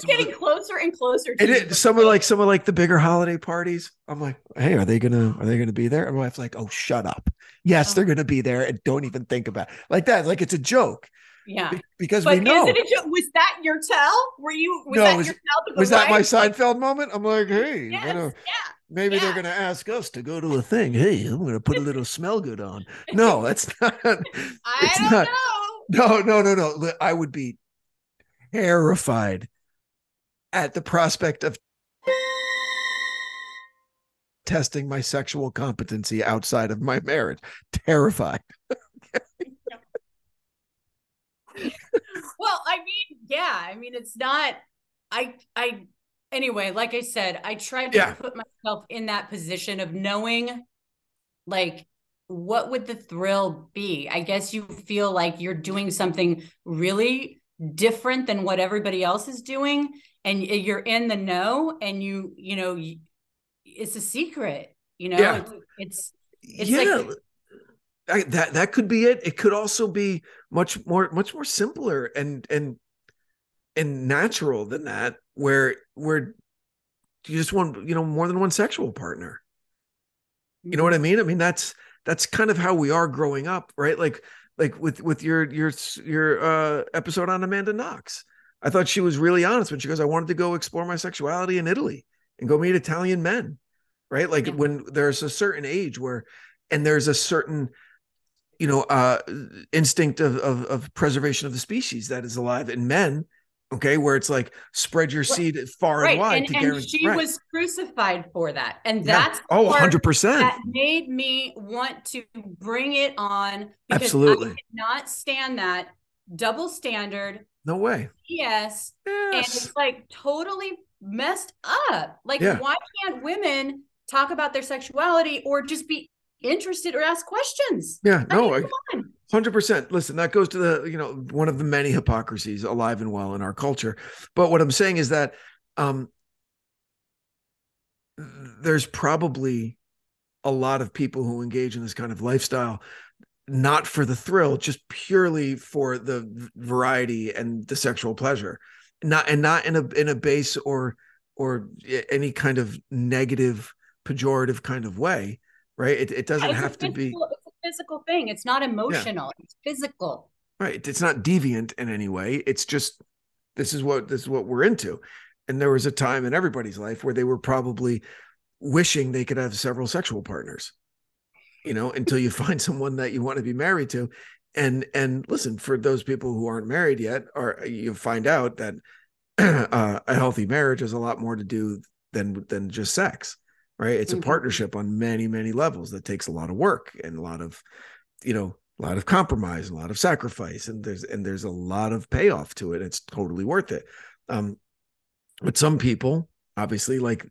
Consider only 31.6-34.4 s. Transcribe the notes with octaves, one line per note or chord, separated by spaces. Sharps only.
C5 C6 A#6 B6